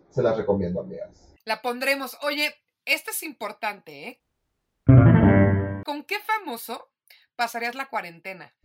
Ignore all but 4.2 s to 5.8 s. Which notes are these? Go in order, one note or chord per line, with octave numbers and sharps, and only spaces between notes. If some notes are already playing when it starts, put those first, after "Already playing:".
C3
A#2
E3
A3
G2